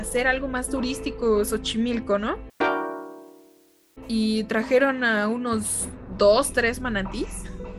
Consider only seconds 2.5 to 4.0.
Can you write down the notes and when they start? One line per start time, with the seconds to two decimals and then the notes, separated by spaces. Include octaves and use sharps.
2.60 D4 E4 F#4 A#4 G5 D6